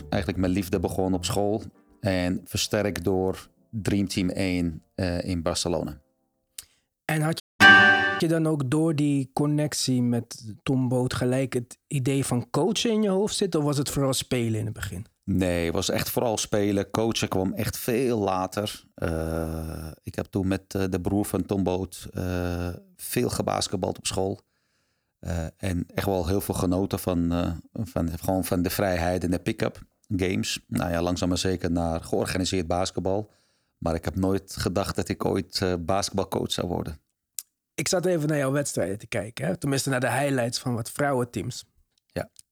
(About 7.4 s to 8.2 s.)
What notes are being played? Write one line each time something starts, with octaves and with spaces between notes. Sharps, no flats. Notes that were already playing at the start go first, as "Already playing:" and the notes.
F#4 G4 D5